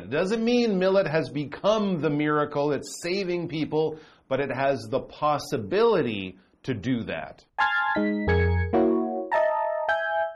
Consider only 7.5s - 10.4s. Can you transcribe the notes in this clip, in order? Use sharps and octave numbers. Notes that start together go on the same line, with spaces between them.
G#5 A5 C6 F6 G#6 A6
G#3 D#4 B6
F2 G#4 A#4 G#6 C#7
A#3 E4 F#4 C#5
D#5 E5 A5 A#5
E5 G#5 G6